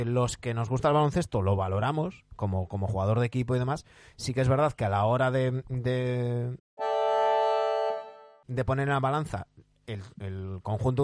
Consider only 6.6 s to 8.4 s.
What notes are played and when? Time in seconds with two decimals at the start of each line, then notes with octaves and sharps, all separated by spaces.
6.80 A4 D5 E5 G5 A5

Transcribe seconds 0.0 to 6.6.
los que nos gusta el baloncesto lo valoramos como, como jugador de equipo y demás, sí que es verdad que a la hora de, de,